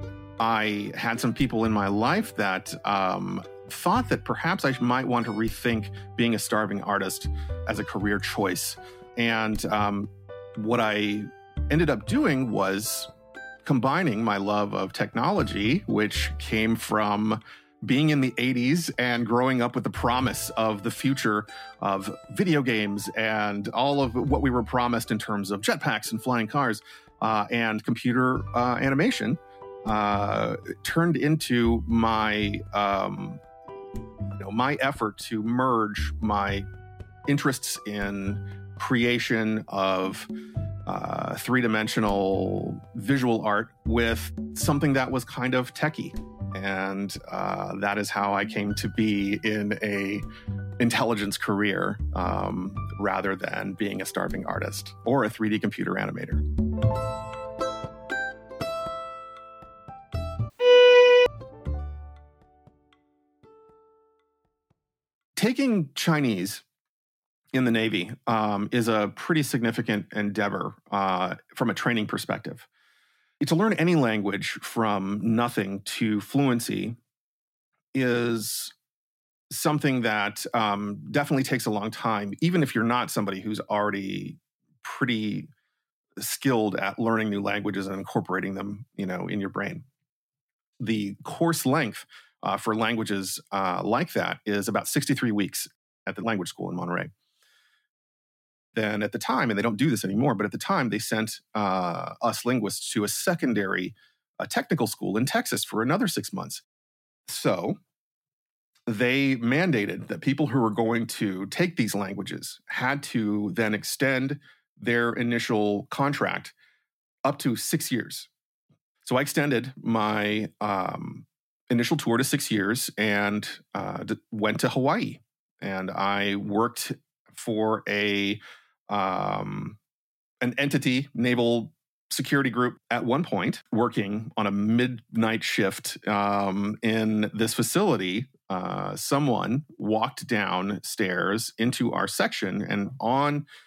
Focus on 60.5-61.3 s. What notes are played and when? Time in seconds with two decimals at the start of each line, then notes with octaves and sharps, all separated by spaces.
60.62 B4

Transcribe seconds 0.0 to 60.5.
I had some people in my life that um, thought that perhaps I might want to rethink being a starving artist as a career choice. And um, what I ended up doing was combining my love of technology, which came from being in the 80s and growing up with the promise of the future of video games and all of what we were promised in terms of jetpacks and flying cars uh, and computer uh, animation, uh, turned into my um, you know my effort to merge my interests in creation of uh, three dimensional visual art with something that was kind of techie. And uh, that is how I came to be in a intelligence career um, rather than being a starving artist or a 3D computer animator.